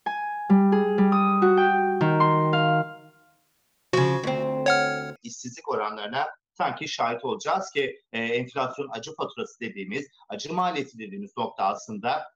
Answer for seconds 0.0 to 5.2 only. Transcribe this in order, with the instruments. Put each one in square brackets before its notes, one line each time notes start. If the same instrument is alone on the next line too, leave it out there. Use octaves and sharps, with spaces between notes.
[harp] G#5
G3
G#4
G3
D#6
F#4
G5
D#3
C6
F5
[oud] C#3 F3 [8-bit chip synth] F#4
[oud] D2 C4
[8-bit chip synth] C#5 F#5 F6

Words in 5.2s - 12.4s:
işsizlik oranlarına sanki şahit olacağız ki e, enflasyon acı faturası dediğimiz, acı maliyeti dediğimiz nokta aslında